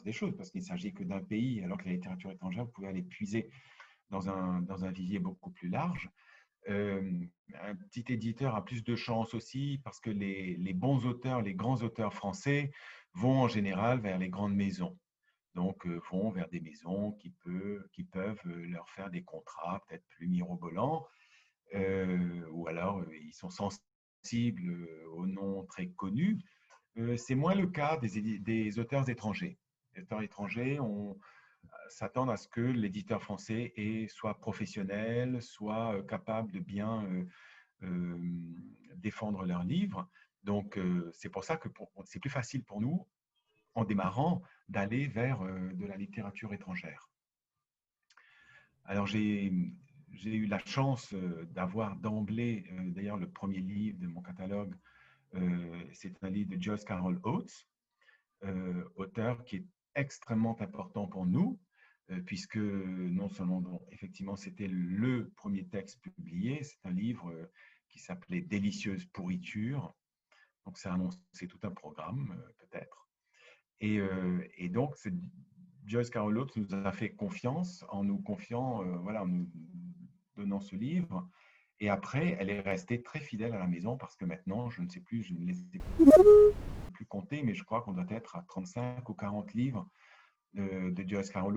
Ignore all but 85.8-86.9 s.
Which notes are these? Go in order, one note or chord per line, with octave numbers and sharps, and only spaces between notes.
E4
C#4
D#5
F#4
G#4